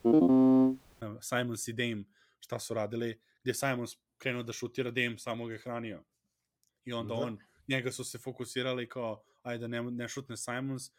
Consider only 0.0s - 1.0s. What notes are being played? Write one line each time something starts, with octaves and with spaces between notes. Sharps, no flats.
A#2
D#3
F2
C3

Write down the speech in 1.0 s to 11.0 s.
Simons i Dame, šta su radili, gde Simons krenuo da šutira, Dame samo ga je hranio. I onda da. on, njega su se fokusirali kao, ajde, ne, ne šutne Simons,